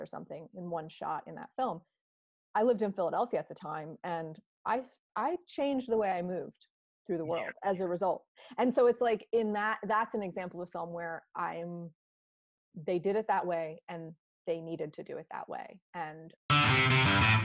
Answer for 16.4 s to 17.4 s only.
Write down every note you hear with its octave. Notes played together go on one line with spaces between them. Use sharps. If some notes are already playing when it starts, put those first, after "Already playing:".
D3
A2
C3
C3
G2
A2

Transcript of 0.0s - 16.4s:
or something in one shot in that film. I lived in Philadelphia at the time, and I I changed the way I moved through the world yeah. as a result. And so it's like in that that's an example of film where I'm they did it that way and they needed to do it that way. And